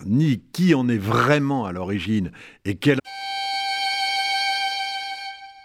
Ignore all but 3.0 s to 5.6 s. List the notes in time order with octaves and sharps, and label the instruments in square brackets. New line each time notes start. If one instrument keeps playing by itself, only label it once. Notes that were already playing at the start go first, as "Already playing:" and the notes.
[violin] G5 C#7